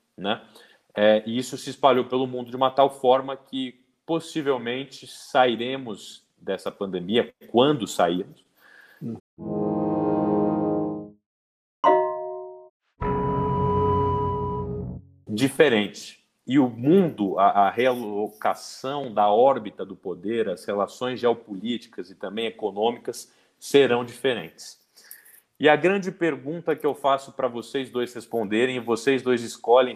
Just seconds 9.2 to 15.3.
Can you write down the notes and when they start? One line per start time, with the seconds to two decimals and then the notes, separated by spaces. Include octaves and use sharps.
9.40 E2 G#2 D#3 F3 G#3 D#4
11.84 F#4 D#5 F5 A#5 C6
13.01 F1 B1 F#2 C#3 G#4 B5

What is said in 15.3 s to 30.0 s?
diferente. E o mundo, a, a realocação da órbita do poder, as relações geopolíticas e também econômicas serão diferentes. E a grande pergunta que eu faço para vocês dois responderem, e vocês dois escolhem